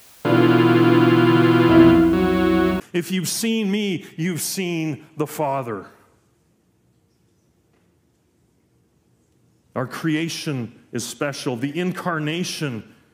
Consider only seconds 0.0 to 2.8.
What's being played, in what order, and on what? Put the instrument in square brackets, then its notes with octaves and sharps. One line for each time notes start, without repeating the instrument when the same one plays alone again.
[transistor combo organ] B2 E3 F4 [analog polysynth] D3
[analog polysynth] B1 F2 E4
[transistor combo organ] F#3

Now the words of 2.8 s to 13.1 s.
If you've seen me, you've seen the Father. Our creation is special, the incarnation